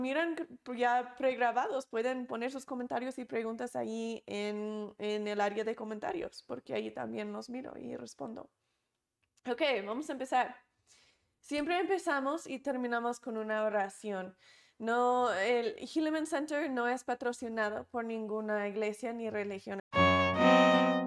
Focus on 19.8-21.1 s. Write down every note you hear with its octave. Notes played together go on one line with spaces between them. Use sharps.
F#2 C#5
F#3 B3 C4 D#5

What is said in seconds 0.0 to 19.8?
miran ya pregrabados, pueden poner sus comentarios y preguntas ahí en, el área de comentarios, porque ahí también los miro y respondo. Ok, vamos a empezar. Siempre empezamos y terminamos con una oración. No, el Hilleman Center no es patrocinado por ninguna iglesia ni religión